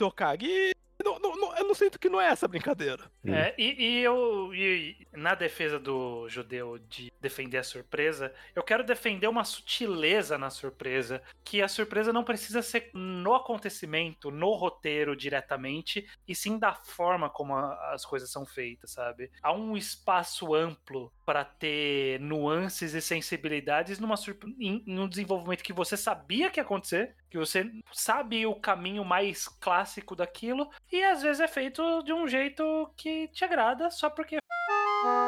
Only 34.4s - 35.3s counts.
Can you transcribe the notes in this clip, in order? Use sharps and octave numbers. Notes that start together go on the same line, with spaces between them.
F5
G#4 A5
C6
B3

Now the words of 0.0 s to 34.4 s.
Hokage. E não- não- não- eu não sinto que não é essa brincadeira. É, e, e eu, e na defesa do judeu de defender a surpresa, eu quero defender uma sutileza na surpresa, que a surpresa não precisa ser no acontecimento, no roteiro diretamente, e sim da forma como a- as coisas são feitas, sabe? Há um espaço amplo para ter nuances e sensibilidades numa em um desenvolvimento que você sabia que ia acontecer, que você sabe o caminho mais clássico daquilo, e às vezes é feito de um jeito que te agrada só porque